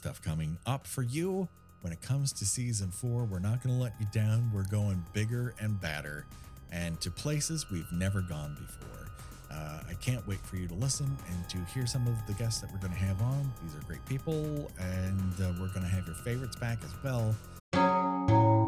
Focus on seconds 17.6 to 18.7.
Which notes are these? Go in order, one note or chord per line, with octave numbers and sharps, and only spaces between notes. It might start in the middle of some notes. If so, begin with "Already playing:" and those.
F#3 C#4 G#4
A2 F#3